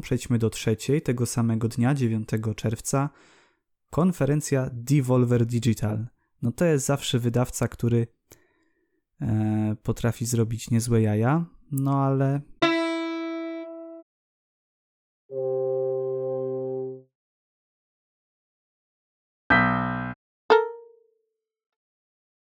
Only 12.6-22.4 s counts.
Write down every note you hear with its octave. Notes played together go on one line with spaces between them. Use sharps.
E4
C3 G4 C5
B1 G6 B6
A4 A#4